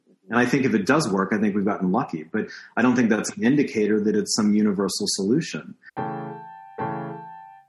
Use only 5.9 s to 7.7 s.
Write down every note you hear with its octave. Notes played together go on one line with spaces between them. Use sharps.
C#3 E3 A3 G5 A5
C#3 E3 A3 G5 A5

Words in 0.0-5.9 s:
And I think if it does work, I think we've gotten lucky. But I don't think that's an indicator that it's some universal solution.